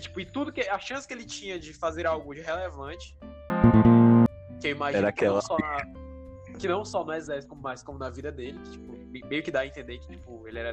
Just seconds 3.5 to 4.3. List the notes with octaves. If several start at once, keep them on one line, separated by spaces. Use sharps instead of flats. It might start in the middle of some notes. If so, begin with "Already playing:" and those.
Already playing: F3 G#3 C4
A#2
A2
A#2